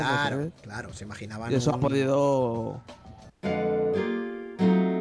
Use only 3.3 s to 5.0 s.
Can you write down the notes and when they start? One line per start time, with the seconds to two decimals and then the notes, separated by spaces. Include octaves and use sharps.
3.43 F2 D3 G#3 B4 F5 F#5
3.93 A#3 F4 G4 G#4 D5
4.59 F#3 A3 C4 D#4 F4